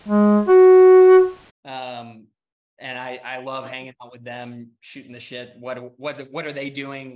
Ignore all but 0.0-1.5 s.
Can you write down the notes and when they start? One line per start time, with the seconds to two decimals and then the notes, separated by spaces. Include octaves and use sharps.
0.08 G#3
0.48 F#4